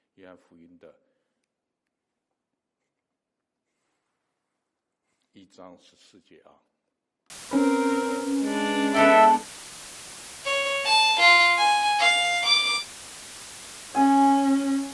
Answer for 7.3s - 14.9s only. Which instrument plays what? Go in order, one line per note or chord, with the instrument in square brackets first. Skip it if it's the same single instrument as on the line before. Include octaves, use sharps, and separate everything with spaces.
[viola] C4 A#4 [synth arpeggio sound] C#4 B4
[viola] G#3 D4
[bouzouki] B3 A4 G5 [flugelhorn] E5
[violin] C#5
A5
F4
G#5
F5
D6
[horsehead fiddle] C#4 [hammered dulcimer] G#5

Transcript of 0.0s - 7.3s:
约翰福音的一章十四节啊。